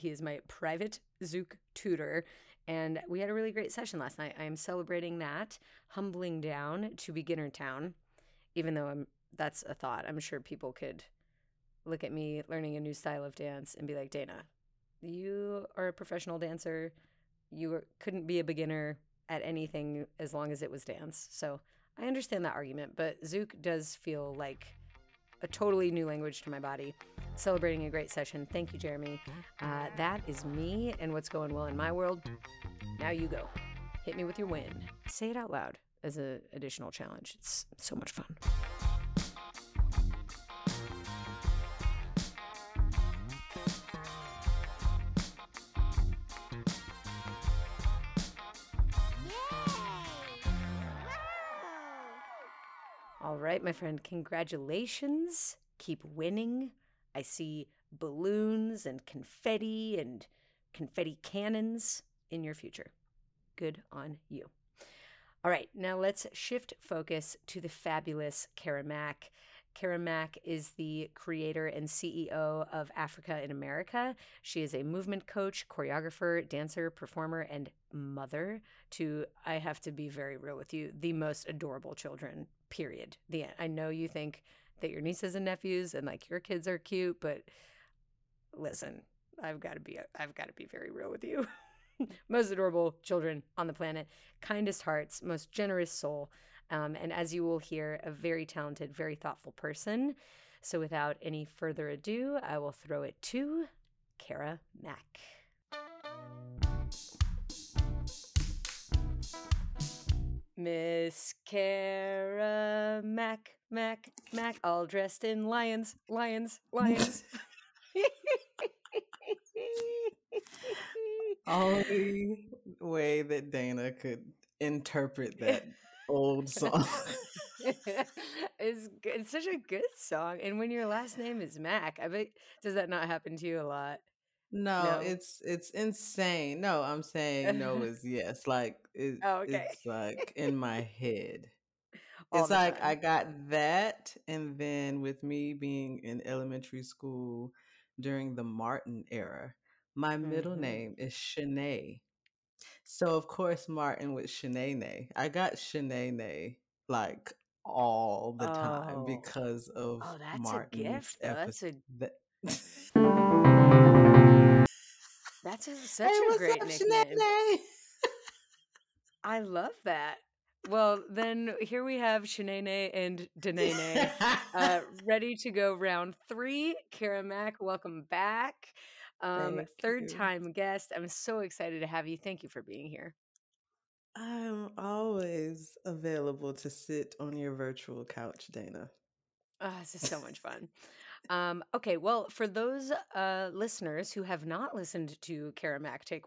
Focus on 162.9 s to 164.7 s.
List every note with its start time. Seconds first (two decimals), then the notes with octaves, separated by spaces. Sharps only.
162.96 A3
163.04 G3
163.17 G3
163.31 E3
163.44 C3
163.57 D3
163.71 C3
163.85 A#2
163.95 C3
164.05 A#2
164.14 C3